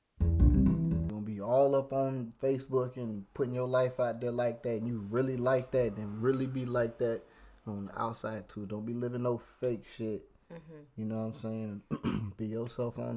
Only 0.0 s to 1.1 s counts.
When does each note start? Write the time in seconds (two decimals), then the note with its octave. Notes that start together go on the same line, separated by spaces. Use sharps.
0.20 E2
0.39 A#1 D3
0.54 C2
0.66 E3
0.91 E2